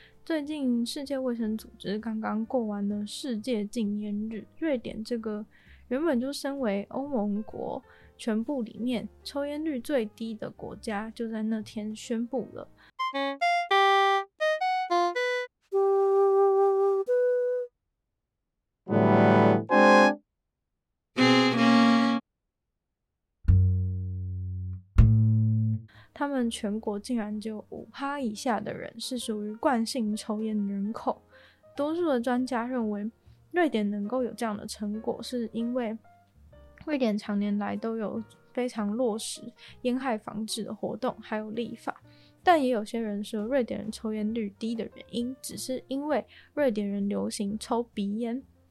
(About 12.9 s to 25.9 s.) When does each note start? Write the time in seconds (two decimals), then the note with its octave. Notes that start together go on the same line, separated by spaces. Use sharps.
12.99 C6
13.14 C#4
13.42 F5
13.71 G4
14.41 D#5
14.61 F#5
14.91 F4
15.16 B4
15.73 G4
17.08 B4
18.89 A2 D3 E3 F#3 G3 B3
19.71 G#3 C4 D4 F#4 C5 G#5
21.17 B2 C4 G#4
21.56 A#3 C#4
23.48 F#2
24.98 A2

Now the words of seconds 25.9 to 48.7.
他们全国竟然只有五趴以下的人是属于惯性抽烟人口。多数的专家认为，瑞典能够有这样的成果，是因为瑞典常年来都有非常落实烟害防治的活动，还有立法。但也有些人说，瑞典人抽烟率低的原因，只是因为瑞典人流行抽鼻烟，